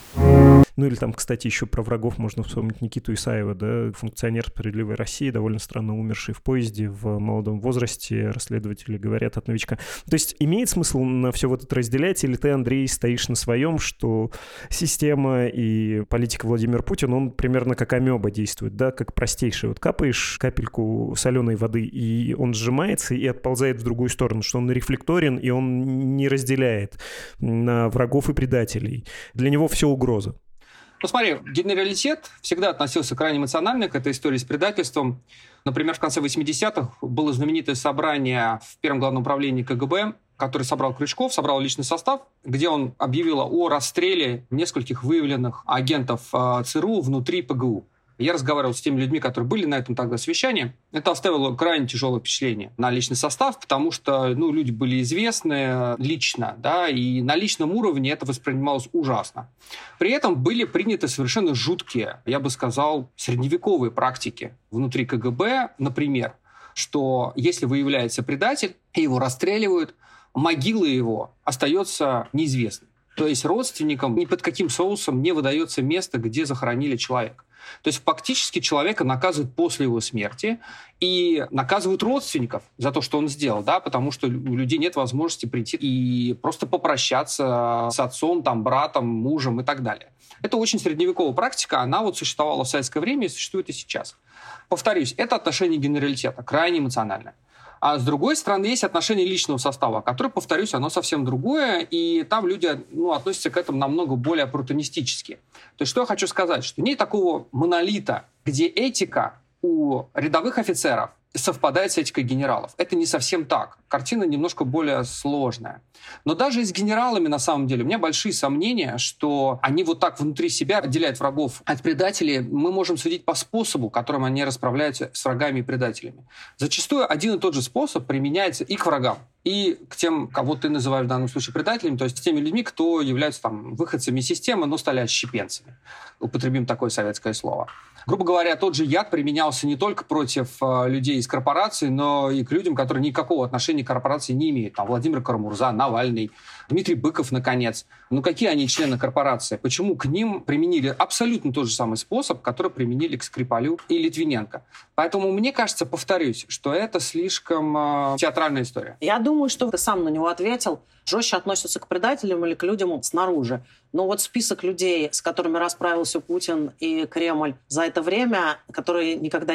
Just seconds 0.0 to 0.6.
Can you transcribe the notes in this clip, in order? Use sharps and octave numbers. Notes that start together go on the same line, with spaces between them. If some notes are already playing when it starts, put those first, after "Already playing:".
E2 C#3 F3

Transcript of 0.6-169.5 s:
Ну или там, кстати, еще про врагов можно вспомнить Никиту Исаева, да, функционер «Справедливой России», довольно странно умерший в поезде в молодом возрасте, расследователи говорят от новичка. То есть имеет смысл на все вот это разделять, или ты, Андрей, стоишь на своем, что система и политика Владимир Путин, он примерно как амеба действует, да, как простейший. Вот капаешь капельку соленой воды, и он сжимается и отползает в другую сторону, что он рефлекторен, и он не разделяет на врагов и предателей. Для него все угроза. Ну смотри, генералитет всегда относился крайне эмоционально к этой истории с предательством. Например, в конце 80-х было знаменитое собрание в Первом главном управлении КГБ, который собрал Крючков, собрал личный состав, где он объявил о расстреле нескольких выявленных агентов а, ЦРУ внутри ПГУ. Я разговаривал с теми людьми, которые были на этом тогда совещании. Это оставило крайне тяжелое впечатление на личный состав, потому что ну, люди были известны лично, да, и на личном уровне это воспринималось ужасно. При этом были приняты совершенно жуткие, я бы сказал, средневековые практики внутри КГБ, например, что если выявляется предатель, его расстреливают, могила его остается неизвестной. То есть родственникам ни под каким соусом не выдается место, где захоронили человека. То есть фактически человека наказывают после его смерти и наказывают родственников за то, что он сделал, да, потому что у людей нет возможности прийти и просто попрощаться с отцом, там, братом, мужем и так далее. Это очень средневековая практика, она вот существовала в советское время и существует и сейчас. Повторюсь, это отношение генералитета, крайне эмоциональное. А с другой стороны, есть отношение личного состава, которое, повторюсь, оно совсем другое, и там люди ну, относятся к этому намного более оппортунистически. То есть что я хочу сказать, что нет такого монолита, где этика у рядовых офицеров совпадает с этикой генералов. Это не совсем так. Картина немножко более сложная. Но даже с генералами, на самом деле, у меня большие сомнения, что они вот так внутри себя отделяют врагов от предателей. Мы можем судить по способу, которым они расправляются с врагами и предателями. Зачастую один и тот же способ применяется и к врагам и к тем, кого ты называешь в данном случае предателями, то есть теми людьми, кто являются там выходцами системы, но стали отщепенцами. Употребим такое советское слово. Грубо говоря, тот же яд применялся не только против э, людей из корпораций, но и к людям, которые никакого отношения корпорации не имеют. Там Владимир Карамурза, Навальный, Дмитрий Быков, наконец. Ну какие они члены корпорации? Почему к ним применили абсолютно тот же самый способ, который применили к Скрипалю и Литвиненко? Поэтому мне кажется, повторюсь, что это слишком э, театральная история. Я думаю, что ты сам на него ответил. Жестче относятся к предателям или к людям снаружи. Но вот список людей, с которыми расправился Путин и Кремль за это время, которые никогда